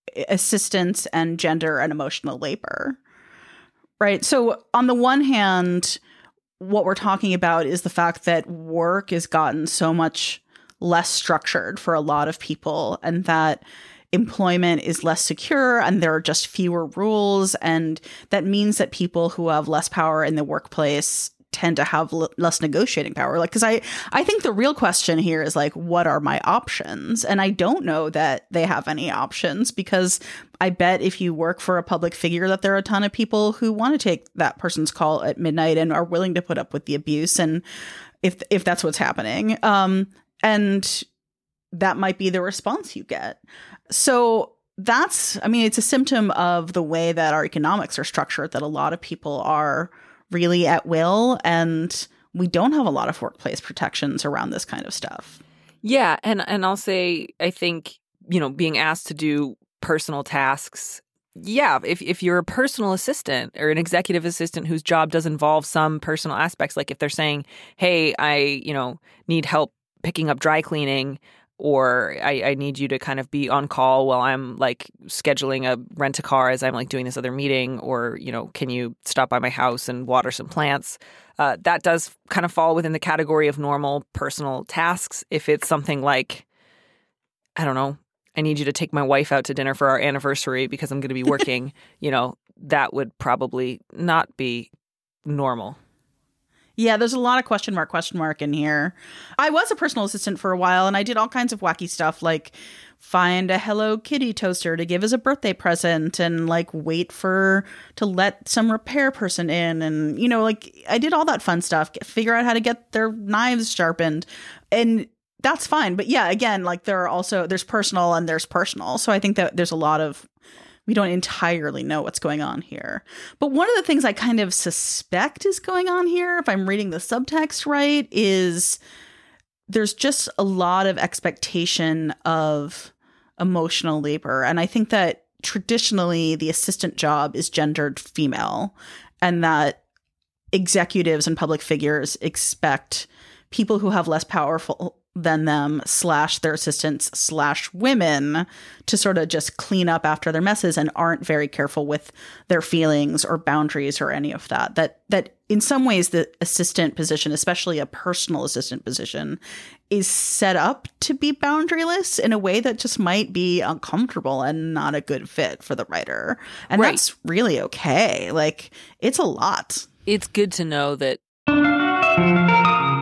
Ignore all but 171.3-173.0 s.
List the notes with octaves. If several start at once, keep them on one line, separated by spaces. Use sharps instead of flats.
D4
F5
F#4
E5
F3
F5
A#4
D#6
C#3